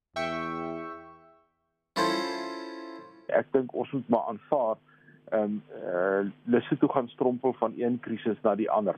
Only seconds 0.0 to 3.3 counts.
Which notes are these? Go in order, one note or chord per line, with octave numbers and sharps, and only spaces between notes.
E2 E5 G5 C#6
C#4 E4 F4 A4 C5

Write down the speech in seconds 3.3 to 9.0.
Ek dink ons moet maar aanvaar ehm um, uh, Lesotho gaan strompel van een krisis na die ander.